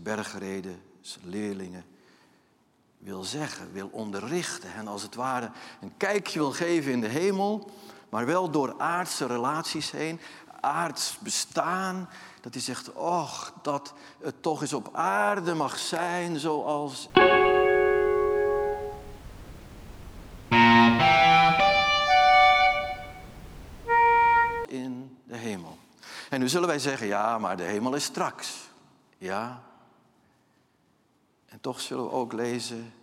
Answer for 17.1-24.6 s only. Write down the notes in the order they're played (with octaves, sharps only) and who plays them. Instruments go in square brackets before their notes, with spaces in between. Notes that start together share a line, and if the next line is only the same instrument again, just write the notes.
[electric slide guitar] F#4 G#4 C#5
[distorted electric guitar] A#2 [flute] A#5
[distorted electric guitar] E3 [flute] G5
[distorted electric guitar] D5
[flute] F#5
[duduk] A#4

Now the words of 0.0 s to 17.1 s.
bergreden zijn leerlingen wil zeggen, wil onderrichten. En als het ware een kijkje wil geven in de hemel, maar wel door aardse relaties heen, aards bestaan. Dat hij zegt, och, dat het toch eens op aarde mag zijn zoals